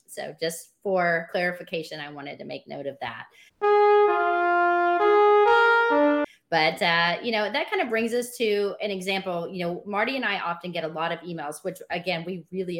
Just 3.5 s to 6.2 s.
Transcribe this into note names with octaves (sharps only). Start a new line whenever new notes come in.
G#4
F4
G#4
A#4
D4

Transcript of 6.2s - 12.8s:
But uh, you know, that kind of brings us to an example. You know, Marty and I often get a lot of emails, which again, we really